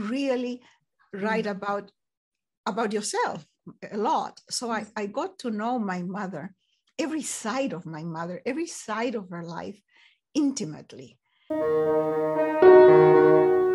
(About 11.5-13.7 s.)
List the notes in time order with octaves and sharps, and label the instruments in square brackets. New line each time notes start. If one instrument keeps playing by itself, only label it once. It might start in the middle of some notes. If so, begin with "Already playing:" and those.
Already playing: [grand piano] D#4
[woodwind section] D#3
D#3
D#3
D#4
[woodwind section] D#4 [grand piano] F#4
[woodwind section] D#3
D#3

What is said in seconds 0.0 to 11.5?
really write mm. about about yourself a lot. So I, I got to know my mother, every side of my mother, every side of her life intimately.